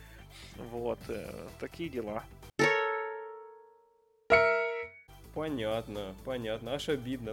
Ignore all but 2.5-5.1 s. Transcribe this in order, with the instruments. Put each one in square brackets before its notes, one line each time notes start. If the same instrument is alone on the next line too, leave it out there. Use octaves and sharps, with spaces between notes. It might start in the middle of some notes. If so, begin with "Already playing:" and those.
[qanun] A4 A#4 C#5
[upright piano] A#4 E5 C#7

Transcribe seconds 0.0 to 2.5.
Вот, э, такие дела.